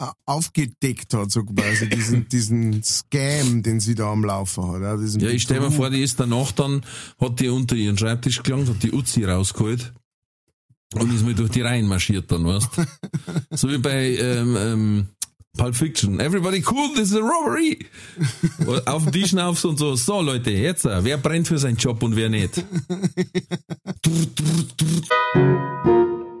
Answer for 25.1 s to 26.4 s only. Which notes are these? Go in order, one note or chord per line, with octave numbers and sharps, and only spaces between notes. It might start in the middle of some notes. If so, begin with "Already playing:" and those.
Already playing: B4 D#5
C#3 F#3 C#4 F#4
A#3 F4 A#4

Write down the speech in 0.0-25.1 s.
aufgedeckt hat, so quasi, diesen, diesen Scam, den sie da am Laufen hat. Ja, ja, ich stell mir vor, die ist danach dann, hat die unter ihren Schreibtisch gelangt, hat die Uzi rausgeholt und ist mir durch die Reihen marschiert dann, weißt So wie bei ähm, ähm, Pulp Fiction. Everybody cool, this is a robbery. auf den Tisch auf und so. So Leute, jetzt, äh, wer brennt für seinen Job und wer nicht?